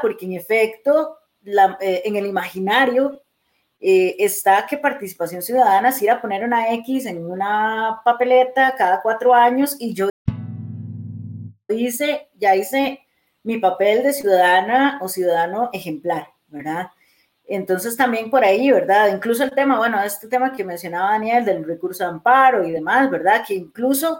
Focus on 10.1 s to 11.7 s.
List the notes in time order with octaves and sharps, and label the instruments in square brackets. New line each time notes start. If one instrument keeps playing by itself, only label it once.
[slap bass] G#2 B2 E3 A3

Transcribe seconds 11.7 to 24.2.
hice, ya hice mi papel de ciudadana o ciudadano ejemplar, ¿verdad? Entonces también por ahí, ¿verdad? Incluso el tema, bueno, este tema que mencionaba Daniel del recurso de amparo y demás, ¿verdad? Que incluso